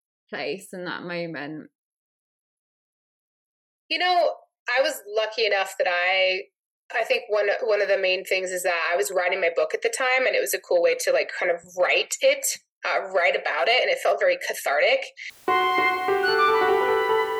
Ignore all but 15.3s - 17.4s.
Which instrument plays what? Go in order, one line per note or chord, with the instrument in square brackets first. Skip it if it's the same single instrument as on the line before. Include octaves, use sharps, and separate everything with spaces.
[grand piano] F#4 [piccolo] C6
[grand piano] F#4
G4
[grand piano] A4 [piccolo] F#6
[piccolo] D6
[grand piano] A4
[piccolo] B5
[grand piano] F#4
G4
B4
A4
A4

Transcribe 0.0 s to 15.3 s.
place and that moment? You know i was lucky enough that i I think one one of the main things is that I was writing my book at the time, and it was a cool way to like kind of write it, uh, write about it, and it felt very cathartic.